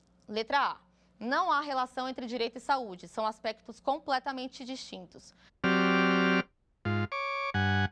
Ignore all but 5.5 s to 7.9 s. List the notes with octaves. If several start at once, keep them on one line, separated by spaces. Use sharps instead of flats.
F#3 C4 G4 D5 F6
G#2 F4
C#5 D6
G2 F#5 G#5